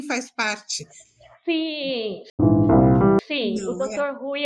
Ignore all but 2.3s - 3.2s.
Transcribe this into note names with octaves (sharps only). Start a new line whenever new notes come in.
A#1 G#2 E3
C2 A#2 G3 C4
E3 G3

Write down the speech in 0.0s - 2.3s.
faz parte. Sim,